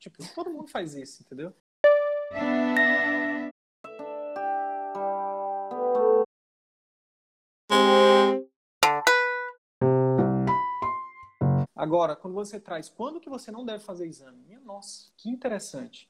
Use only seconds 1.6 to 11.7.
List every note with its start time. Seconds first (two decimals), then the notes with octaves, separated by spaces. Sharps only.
1.84 D5
2.32 B3 D4 E5
2.77 A#6
3.84 E5
3.99 D4
4.36 G4
4.95 G3
5.71 B3
5.95 A3
7.71 G#3 C4 G4
8.83 D3
9.07 B4
9.81 C3
10.18 C2
10.47 B5
10.82 C6
11.41 F#1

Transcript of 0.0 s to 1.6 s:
Tipo, todo mundo faz isso, entendeu?